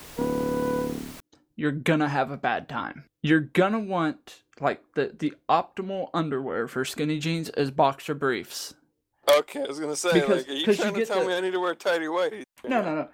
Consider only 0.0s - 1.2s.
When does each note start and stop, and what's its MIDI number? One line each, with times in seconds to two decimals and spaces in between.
0.18 1.14 26
0.18 0.95 71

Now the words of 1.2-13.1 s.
you're gonna have a bad time. You're gonna want like the the optimal underwear for skinny jeans is boxer briefs. Okay, I was gonna say, Because- like, are you trying to tell the- me I need to wear tidy whities? No, no, no.